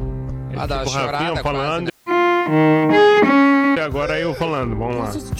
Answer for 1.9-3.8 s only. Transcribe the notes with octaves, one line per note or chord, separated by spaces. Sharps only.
F4
D#3
G#4
C#4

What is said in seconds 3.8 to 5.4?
e agora eu falando. Vamos lá.